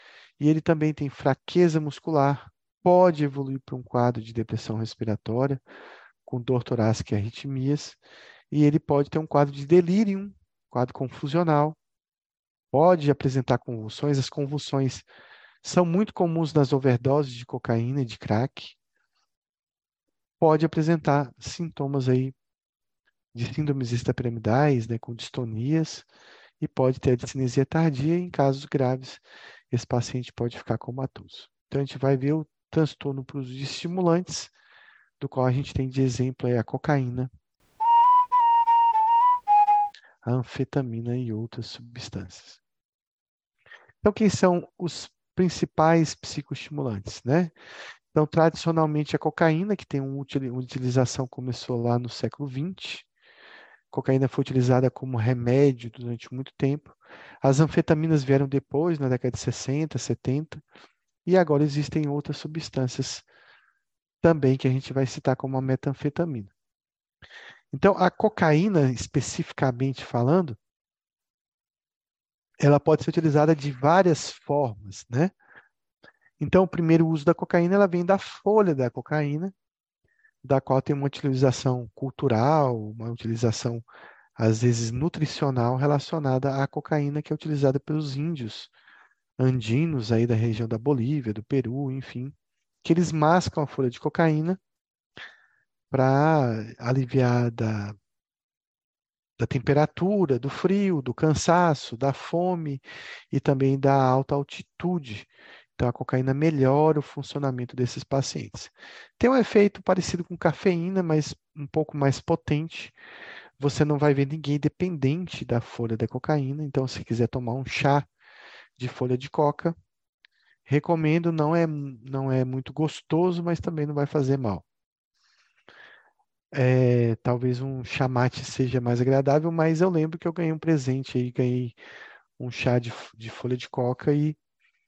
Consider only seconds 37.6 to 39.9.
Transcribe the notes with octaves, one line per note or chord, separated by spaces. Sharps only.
A5
A#5
B5
B5
A#5
A#5
A5
A#5
B5
G#5
G#5